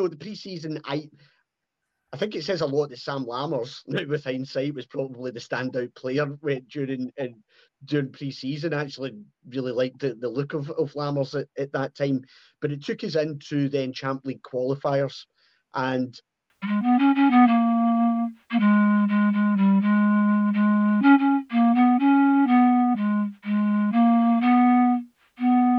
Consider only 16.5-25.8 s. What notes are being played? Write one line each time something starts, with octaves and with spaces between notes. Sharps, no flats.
G3
G#3
B3
C#4
C#4
B3
A#3
A#3
G#3
G#3
G#3
G3
G#3
G#3
C#4
C#4
A#3
B3
C#4
B3
G#3
G#3
A#3
B3
B3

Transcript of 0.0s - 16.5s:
know, the preseason, I I think it says a lot that Sam Lammers, now with hindsight, was probably the standout player during during pre-season. I actually really liked the, the look of, of Lammers at, at that time. But it took us into then Champ League qualifiers. And